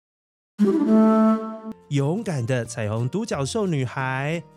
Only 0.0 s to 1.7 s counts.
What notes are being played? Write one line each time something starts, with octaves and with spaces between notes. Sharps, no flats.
G#3
G4
E4
D4
A3